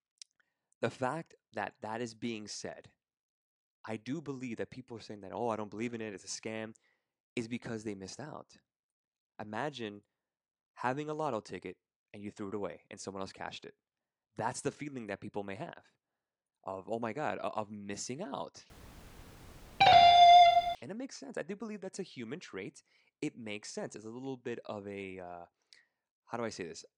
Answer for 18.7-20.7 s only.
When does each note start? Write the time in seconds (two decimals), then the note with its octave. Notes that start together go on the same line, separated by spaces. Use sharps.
19.81 G5
19.87 F#5
19.93 F5